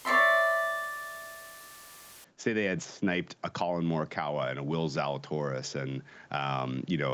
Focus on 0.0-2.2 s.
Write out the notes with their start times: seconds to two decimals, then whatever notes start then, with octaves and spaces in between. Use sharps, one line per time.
0.05 C#5 D5 E5 C6